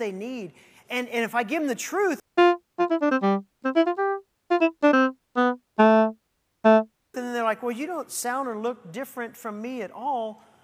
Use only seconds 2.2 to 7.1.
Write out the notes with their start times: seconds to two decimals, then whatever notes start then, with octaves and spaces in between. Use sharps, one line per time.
2.38 F4
2.79 F4
2.91 E4
3.02 D4
3.11 C4
3.22 G3
3.65 C4
3.76 E4
3.86 F4
3.98 G4
4.51 F4
4.61 E4
4.83 D4
4.93 C4
5.37 B3
5.79 A3
6.65 A3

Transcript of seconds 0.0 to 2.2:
they need. And, and if I give them the truth